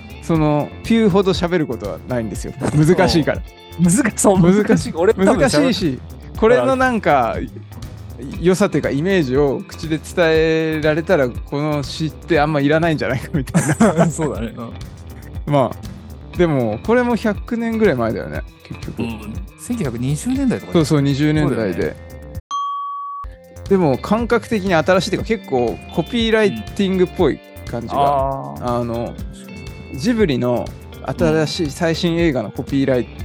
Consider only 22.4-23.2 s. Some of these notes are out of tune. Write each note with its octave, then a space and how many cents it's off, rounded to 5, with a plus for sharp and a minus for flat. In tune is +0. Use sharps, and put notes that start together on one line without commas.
C#6 +35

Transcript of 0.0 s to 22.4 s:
そのピューほど喋ることはないんですよ。難しいから。難しそう難難しい。俺難しいしこれのなんか良さというかイメージを口で伝えられたらこの詩ってあんまいらないんじゃないかみたいな。そうだね。うん。まあ でもこれも100年ぐらい前だよね結局、うん、1920年代とかそうそう20年代そうだよで、